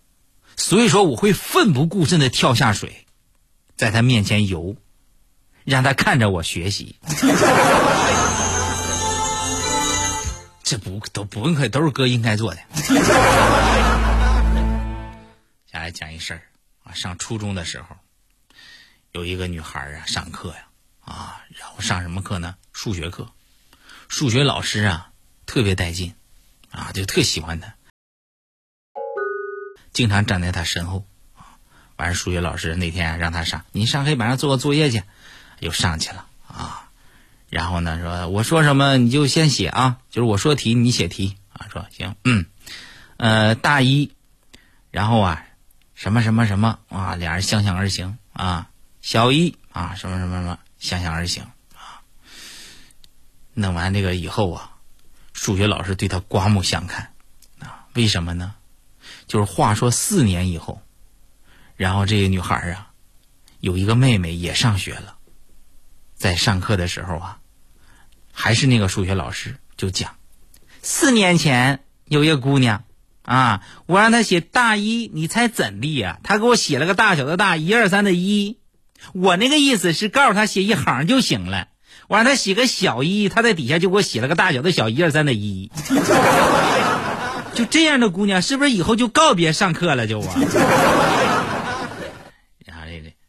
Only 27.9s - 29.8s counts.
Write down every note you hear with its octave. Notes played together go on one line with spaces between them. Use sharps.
A#4 C5 C#5 F#5 G#5
G4 G#4 D#6 F#6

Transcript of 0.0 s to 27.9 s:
所以说我会奋不顾身的跳下水，在他面前游，让他看着我学习。这不都不用客气都是哥应该做的。下来讲一事儿啊，上初中的时候，有一个女孩啊，上课呀啊，然后上什么课呢？数学课，数学老师啊特别带劲。啊，就特喜欢他，